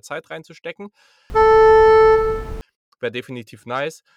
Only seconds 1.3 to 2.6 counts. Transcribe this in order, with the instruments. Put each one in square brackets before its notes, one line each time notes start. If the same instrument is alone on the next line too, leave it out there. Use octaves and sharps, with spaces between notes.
[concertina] A4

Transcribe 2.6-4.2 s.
Wäre definitiv nice.